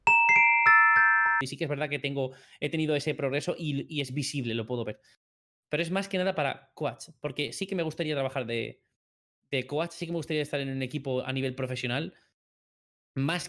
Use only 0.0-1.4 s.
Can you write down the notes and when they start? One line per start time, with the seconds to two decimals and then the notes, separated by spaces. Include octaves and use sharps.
0.07 A#5 E7
0.29 C7
0.36 A#5 D7
0.66 E6 A6
0.96 G6 A6
1.26 A#5